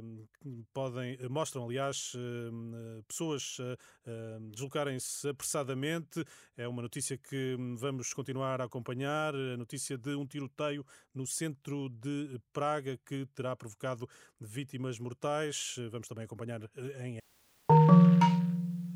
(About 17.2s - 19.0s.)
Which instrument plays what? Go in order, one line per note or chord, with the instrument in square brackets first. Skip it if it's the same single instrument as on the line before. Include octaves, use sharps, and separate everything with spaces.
[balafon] D#3
F3
A#5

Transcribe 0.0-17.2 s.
podem mostram, aliás, pessoas pessoas deslocarem-se apressadamente. É uma notícia que vamos continuar a acompanhar. A notícia de um tiroteio no centro de Praga que terá provocado vítimas mortais. Vamos também acompanhar eh, em